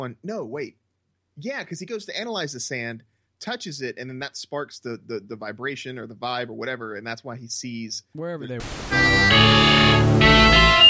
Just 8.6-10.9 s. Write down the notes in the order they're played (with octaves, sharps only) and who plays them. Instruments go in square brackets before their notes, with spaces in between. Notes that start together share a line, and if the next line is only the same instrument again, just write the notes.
[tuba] C2 [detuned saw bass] G2 [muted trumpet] G4
[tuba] D2 [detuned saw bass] A2 [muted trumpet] G#4 [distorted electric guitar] C#5 D5
[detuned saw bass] A1 [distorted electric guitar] A3 [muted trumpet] E5
[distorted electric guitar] F4 C6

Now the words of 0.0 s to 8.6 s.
one, no, wait. Yeah, because he goes to analyze the sand, touches it, and then that sparks the, the, the vibration or the vibe or whatever, and that's why he sees. Wherever they